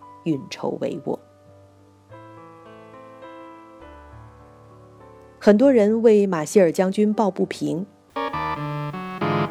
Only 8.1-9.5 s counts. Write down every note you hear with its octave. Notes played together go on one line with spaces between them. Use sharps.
C#4 A#4 D5 G#5
D#2 A5 B5 D6
D3
F#3
G#2 D3 E3 G#3 F4